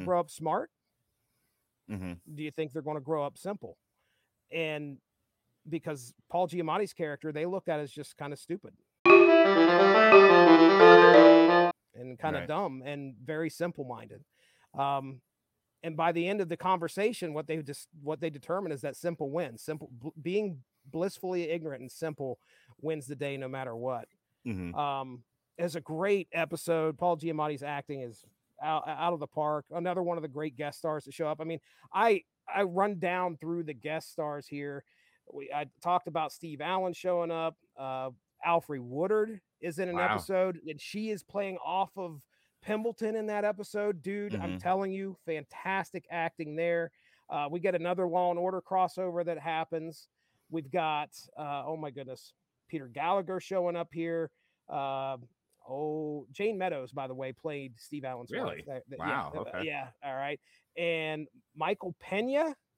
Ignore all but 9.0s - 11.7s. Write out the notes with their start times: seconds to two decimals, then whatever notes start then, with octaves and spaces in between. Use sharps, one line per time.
9.06 F4
9.10 G4
9.27 E4
9.44 G3
9.55 E3
9.67 F3
9.78 G3
9.94 A3
10.12 G3 G4
10.29 F3
10.46 E3
10.57 E3
10.69 G3
10.80 F3 A4
10.92 A4
10.97 F3
11.02 A#4
11.14 E3 D5
11.47 F3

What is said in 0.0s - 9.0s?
Mhm. to grow up smart Mhm. do you think they're going to grow up simple? And because Paul Giamatti's character, they look at as just kind of stupid